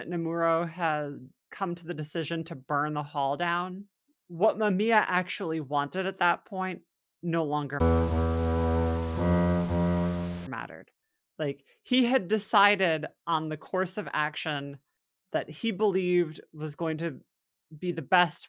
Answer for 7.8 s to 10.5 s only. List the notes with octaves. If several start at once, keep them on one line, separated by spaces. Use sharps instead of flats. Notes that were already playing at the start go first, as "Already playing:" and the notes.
Already playing: E2
E2
F2
F2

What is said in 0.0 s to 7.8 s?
that Nemuro had come to the decision to burn the hall down, what Mamiya actually wanted at that point no longer